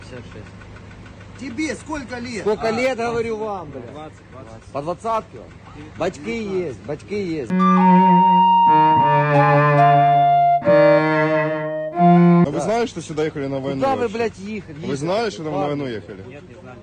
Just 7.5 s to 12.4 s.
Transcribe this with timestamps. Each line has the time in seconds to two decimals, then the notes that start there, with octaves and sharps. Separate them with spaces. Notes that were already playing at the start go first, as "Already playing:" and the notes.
Already playing: F#3
7.59 D6
7.77 G#5
7.81 A#5
8.68 D#3
9.00 D3
9.34 G#5
9.77 F5
10.64 D#3 D5
10.97 D#5
11.95 F3 F5
12.17 F#5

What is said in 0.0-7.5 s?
56. Тебе сколько лет? Сколько лет, говорю вам, блядь? 20, 20. По двадцатке? Батьки есть, батьки есть.